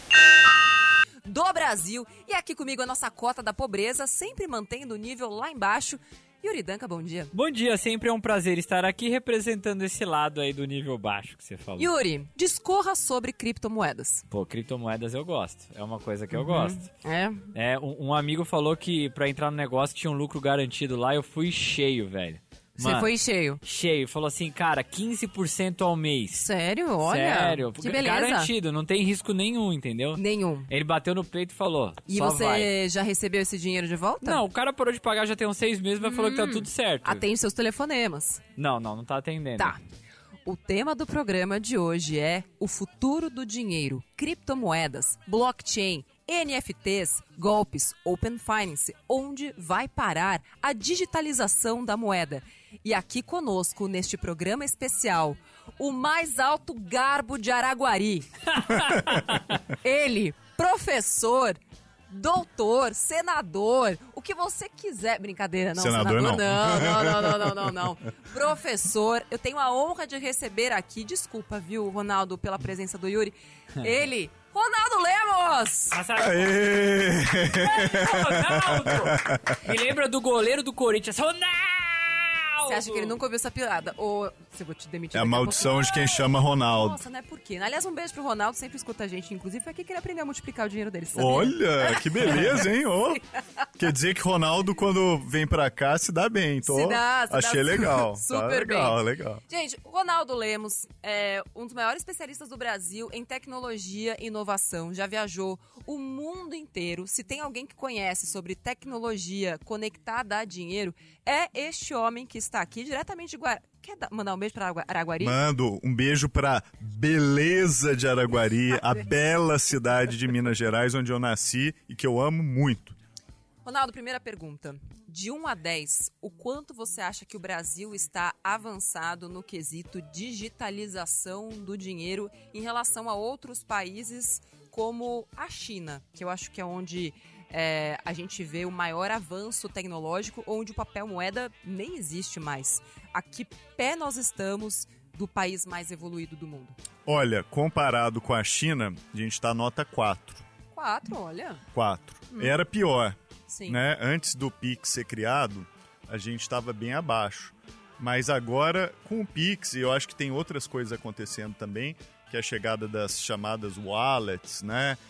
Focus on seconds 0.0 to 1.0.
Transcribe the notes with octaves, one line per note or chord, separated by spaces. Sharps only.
G6 A#6 E7 F7
D#6 E6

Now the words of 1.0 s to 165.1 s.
do Brasil. E aqui comigo a nossa cota da pobreza, sempre mantendo o nível lá embaixo. Yuri Danca, bom dia. Bom dia, sempre é um prazer estar aqui representando esse lado aí do nível baixo que você falou. Yuri, discorra sobre criptomoedas. Pô, criptomoedas eu gosto. É uma coisa que eu uhum. gosto. É? É, um, um, amigo falou que para entrar no negócio tinha um lucro garantido lá, eu fui cheio, velho. Você foi cheio? Cheio. Falou assim, cara, 15% ao mês. Sério? Olha. Sério. Que beleza. Garantido, não tem risco nenhum, entendeu? Nenhum. Ele bateu no peito e falou. E você vai. já recebeu esse dinheiro de volta? Não, o cara parou de pagar já tem uns seis meses, mas hum, falou que tá hum. tudo certo. Atende seus telefonemas. Não, não, não tá atendendo. Tá. O tema do programa de hoje é o futuro do dinheiro, criptomoedas, blockchain NFTs, golpes, Open Finance, onde vai parar a digitalização da moeda. E aqui conosco, neste programa especial, o mais alto garbo de Araguari. Ele, professor, doutor, senador, o que você quiser. Brincadeira, não, senador, senador não. Não, não, não, não, não, não, Professor, eu tenho a honra de receber aqui, desculpa, viu, Ronaldo, pela presença do Yuri. Ele, Ronaldo Lemos! Aê! Ronaldo! Me lembra do goleiro do Corinthians, Ronaldo! Você acha que ele nunca ouviu essa piada? Ou você vou te demitir É a maldição de quem chama Ronaldo. Nossa, não é por quê? Aliás, um beijo pro Ronaldo, sempre escuta a gente. Inclusive, foi aqui que ele aprendeu a multiplicar o dinheiro dele, sabia? Olha, que beleza, hein? Oh. Quer dizer que Ronaldo, quando vem pra cá, se dá bem. Tô... Se dá, se Achei dá legal. Super tá legal, bem. legal. Gente, Ronaldo Lemos é um dos maiores especialistas do Brasil em tecnologia e inovação. Já viajou o mundo inteiro. Se tem alguém que conhece sobre tecnologia conectada a dinheiro, é este homem que está aqui diretamente de Guarani. Quer mandar um beijo para Araguari? Mando um beijo para Beleza de Araguari, a bela cidade de Minas Gerais, onde eu nasci e que eu amo muito. Ronaldo, primeira pergunta. De 1 a 10, o quanto você acha que o Brasil está avançado no quesito digitalização do dinheiro em relação a outros países como a China, que eu acho que é onde é, a gente vê o maior avanço tecnológico, onde o papel moeda nem existe mais. A que pé nós estamos do país mais evoluído do mundo? Olha, comparado com a China, a gente está nota 4. 4, olha. 4. Hum. Era pior. Sim. Né? Antes do Pix ser criado, a gente estava bem abaixo. Mas agora, com o Pix, e eu acho que tem outras coisas acontecendo também, que é a chegada das chamadas wallets, né?